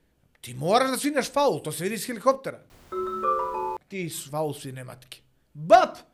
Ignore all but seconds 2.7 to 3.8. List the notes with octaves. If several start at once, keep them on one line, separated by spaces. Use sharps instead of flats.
F#4 E6
E6
A4 C5 D6
B5
F#4 A5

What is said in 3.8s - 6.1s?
Ti faul svine matke. Bap!